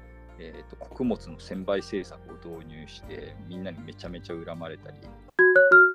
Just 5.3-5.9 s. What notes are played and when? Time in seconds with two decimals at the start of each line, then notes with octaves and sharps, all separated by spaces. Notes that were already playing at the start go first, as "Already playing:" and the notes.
5.39 F#4 G#6
5.56 C#5 F#6
5.71 F#4 F6